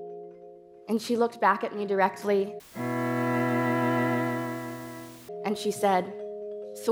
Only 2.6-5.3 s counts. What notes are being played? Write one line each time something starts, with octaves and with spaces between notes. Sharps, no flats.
B2 E4